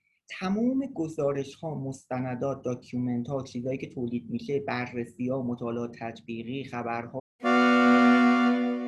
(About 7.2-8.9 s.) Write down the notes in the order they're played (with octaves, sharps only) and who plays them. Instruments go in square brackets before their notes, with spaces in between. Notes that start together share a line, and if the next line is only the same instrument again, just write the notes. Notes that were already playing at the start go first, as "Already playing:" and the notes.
[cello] B3 [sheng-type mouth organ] F#4 D5 F5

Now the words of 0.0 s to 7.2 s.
تمام گزارش ها مستندات document ها چیزهایی که تولید میشه بررسی ها مطالعات تطبیقی خبرها